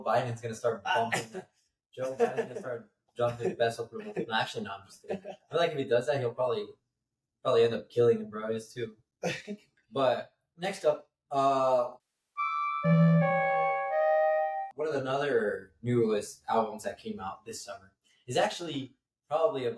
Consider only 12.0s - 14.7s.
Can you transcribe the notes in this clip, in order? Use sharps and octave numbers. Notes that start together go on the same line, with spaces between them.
D6 E6
E3 D5
C#5 G5
D#5